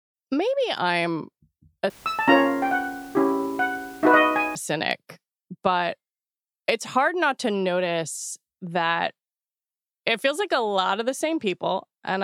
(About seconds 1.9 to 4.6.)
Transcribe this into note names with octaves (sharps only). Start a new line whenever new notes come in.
E6
A5
C#4 F4 A#4 C#5 A#5
G5
F#5
C#4 E4 G4
F#5
D#4 F#4 B4 E5
D#5
G#5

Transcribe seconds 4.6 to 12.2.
cynic, but it's hard not to notice that it feels like a lot of the same people, and